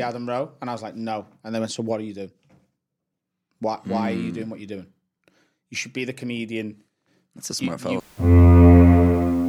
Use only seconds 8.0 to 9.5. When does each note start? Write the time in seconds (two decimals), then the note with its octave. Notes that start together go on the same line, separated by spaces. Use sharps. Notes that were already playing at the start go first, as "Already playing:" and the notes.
8.21 F2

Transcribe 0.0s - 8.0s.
Adam Rowe?" And I was like, "No." And they went, "So what are you doing? Why Why are you hmm. doing what you're doing? You should be the comedian That's a you, smart you fellow.